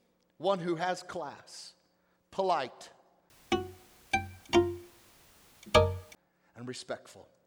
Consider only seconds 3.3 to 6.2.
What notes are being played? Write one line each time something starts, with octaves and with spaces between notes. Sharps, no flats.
F#4
G5
F4 A#5
A#4 D5 D#5 G#5 A5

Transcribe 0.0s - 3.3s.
one who has class, polite,